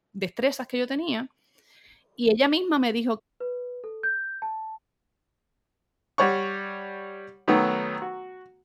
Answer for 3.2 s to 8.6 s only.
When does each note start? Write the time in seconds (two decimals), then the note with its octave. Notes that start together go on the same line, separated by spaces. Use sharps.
3.40 B4
3.84 A4
4.03 G6
4.42 A5
6.18 G3 C#5 F#5 C#6
7.48 D#3 F#3 A3 B3
8.02 F#4